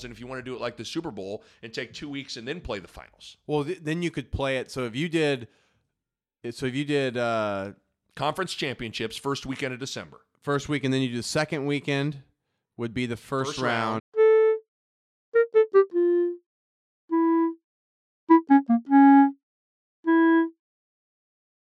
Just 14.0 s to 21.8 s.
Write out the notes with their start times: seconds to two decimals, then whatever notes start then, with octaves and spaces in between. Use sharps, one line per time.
14.16 A4
15.35 A#4
15.55 A4
15.74 G4
15.94 F4
17.12 E4
18.30 E4
18.50 C#4
18.69 A#3
18.89 C#4
20.07 E4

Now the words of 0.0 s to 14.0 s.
And if you want to do it like the Super Bowl and take two weeks and then play the finals. Well, th- then you could play it. So if you did, so if you did uh, Conference championships, first weekend of December. first week and then you do the second weekend would be the first, First round.